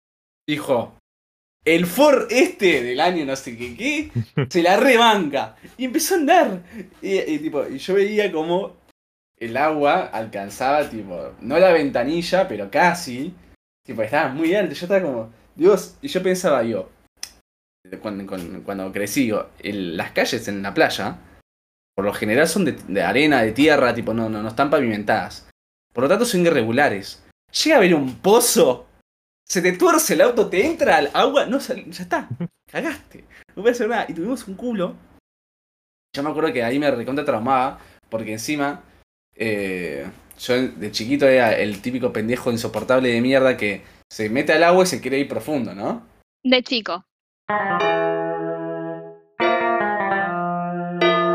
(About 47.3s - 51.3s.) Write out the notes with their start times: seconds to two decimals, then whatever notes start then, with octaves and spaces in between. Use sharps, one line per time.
47.50 G#3
47.60 G3
47.70 F3
47.80 E3 G#4 E5 G#5
49.40 A#3 F4 C5 E5
49.61 A#3
49.80 G#3
50.00 G3
50.11 G3
50.21 F3
51.01 F4 A#4 E5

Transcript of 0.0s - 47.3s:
dijo, el Ford este del año no sé qué, qué se la rebanca. Y empezó a andar. Y, y tipo, y yo veía como el agua alcanzaba, tipo, no la ventanilla, pero casi. Tipo, estaba muy alto. Yo estaba como, Dios, y yo pensaba, yo, cuando, cuando, cuando crecí, digo, el- las calles en la playa, por lo general son de, de arena, de tierra, tipo, no, no, no están pavimentadas. Por lo tanto, son irregulares. Llega a haber un pozo, se te tuerce el auto, te entra al agua, no sal- ya está, cagaste, no puede hacer nada. Y tuvimos un culo. Yo me acuerdo que ahí me recontra traumaba, porque encima, eh, yo de chiquito era el típico pendejo insoportable de mierda que se mete al agua y se quiere ir profundo, ¿no? De chico.